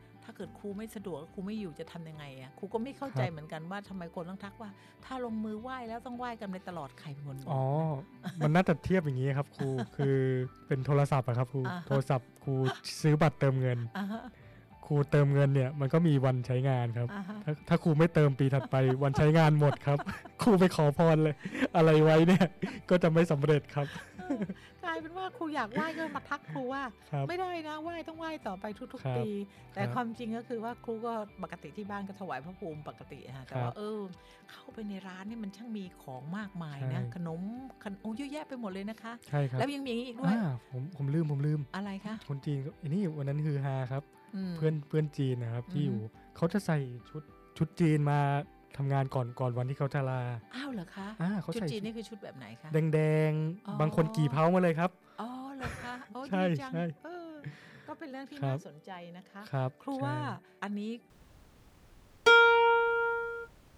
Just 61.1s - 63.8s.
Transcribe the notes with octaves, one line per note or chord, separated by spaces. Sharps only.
A#4